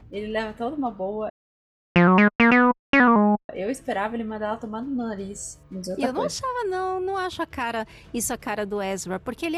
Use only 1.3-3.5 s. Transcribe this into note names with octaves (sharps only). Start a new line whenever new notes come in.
F3
F#3
G#3
A#3
B3
C#4
B3
A#3
G#3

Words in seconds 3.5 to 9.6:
Eu esperava ele mandar ela tomar no nariz. Eu não achava, não, não acho a cara, isso a cara do Ezra, porque ele